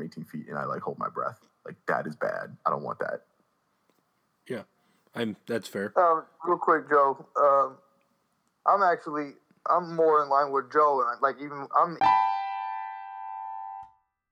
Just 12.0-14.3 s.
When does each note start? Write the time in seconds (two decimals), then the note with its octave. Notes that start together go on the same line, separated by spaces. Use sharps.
12.01 G5 A5 B5